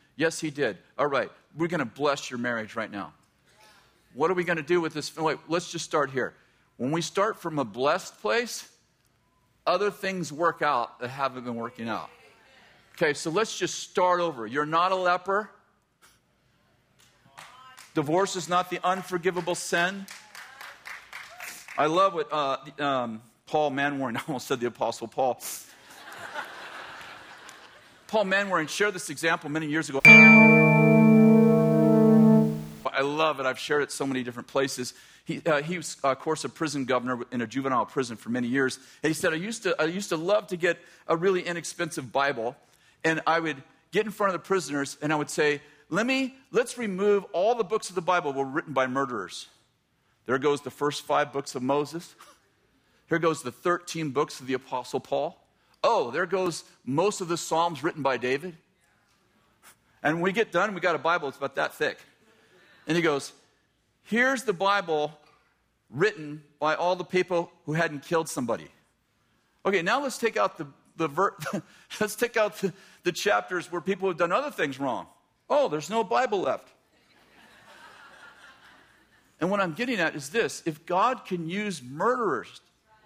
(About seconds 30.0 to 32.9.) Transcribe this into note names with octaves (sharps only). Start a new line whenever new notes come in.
D#3 A3 D7